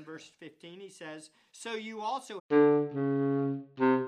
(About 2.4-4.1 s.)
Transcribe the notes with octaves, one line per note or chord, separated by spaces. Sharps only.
D3
C#3
C3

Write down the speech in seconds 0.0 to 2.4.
verse 15 he says, So you also